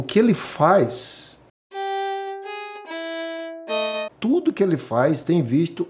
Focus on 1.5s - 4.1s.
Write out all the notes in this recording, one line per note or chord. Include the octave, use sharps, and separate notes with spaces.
G4
G#4
E4
A3 D#5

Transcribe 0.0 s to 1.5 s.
que ele faz,